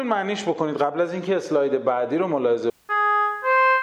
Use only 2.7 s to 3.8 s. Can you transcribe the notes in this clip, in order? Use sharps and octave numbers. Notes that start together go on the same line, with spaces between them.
G#4
C5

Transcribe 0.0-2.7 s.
معنیش بکنید. قبل از اینکه اسلاید بعدی رو ملاحظه